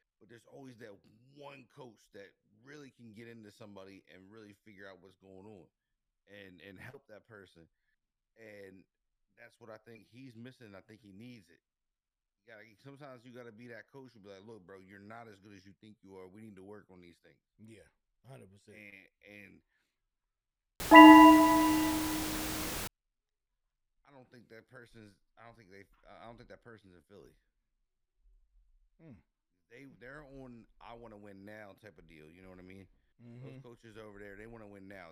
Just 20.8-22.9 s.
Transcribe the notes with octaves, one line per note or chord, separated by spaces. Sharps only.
D#4 E5 B5 B6 F7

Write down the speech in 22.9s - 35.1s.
I don't think that person's. I don't think they. I don't think that person's in Philly. Hmm. They they're on. I want to win now type of deal. You know what I mean? Mm-hmm. Those coaches over there, they want to win now.